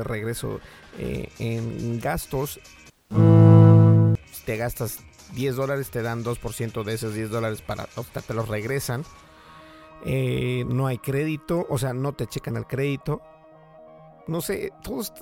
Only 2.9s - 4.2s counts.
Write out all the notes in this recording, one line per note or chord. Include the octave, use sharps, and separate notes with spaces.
A2 E3